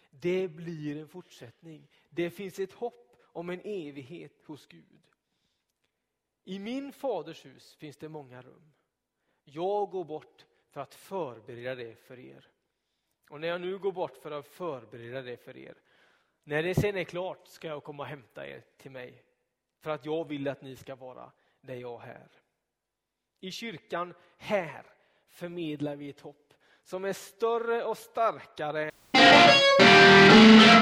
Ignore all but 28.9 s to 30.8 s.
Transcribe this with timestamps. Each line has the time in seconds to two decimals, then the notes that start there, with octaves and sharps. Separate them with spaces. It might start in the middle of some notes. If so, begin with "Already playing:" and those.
29.15 A#3 C4
29.32 D4 F4
29.47 C#5
29.80 D#2 G3
30.29 A3 G#4
30.59 A3 A#3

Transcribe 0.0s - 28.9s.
Det blir en fortsättning. Det finns ett hopp om en evighet hos Gud. I min faders hus finns det många rum. Jag går bort för att förbereda det för er. Och när jag nu går bort för att förbereda det för er, när det sen är klart ska jag komma och hämta er till mig. För att jag vill att ni ska vara där jag är här. I kyrkan här förmedlar vi ett hopp som är större och starkare